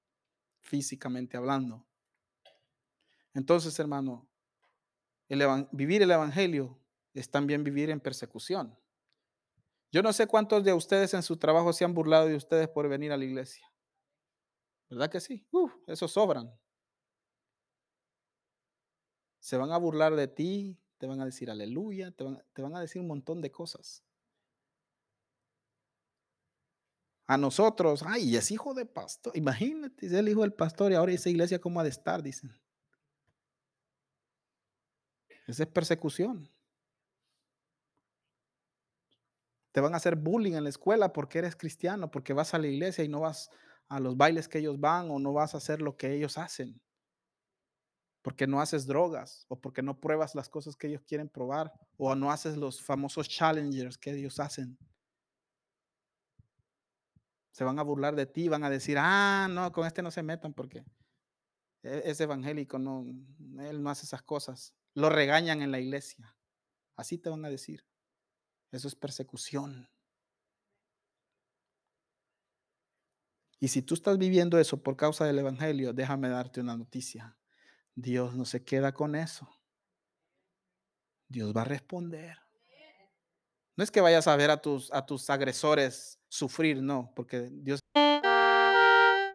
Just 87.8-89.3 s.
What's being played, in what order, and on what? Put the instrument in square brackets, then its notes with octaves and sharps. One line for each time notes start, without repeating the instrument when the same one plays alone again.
[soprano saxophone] D4
[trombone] A#3 [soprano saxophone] G4
[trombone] A#4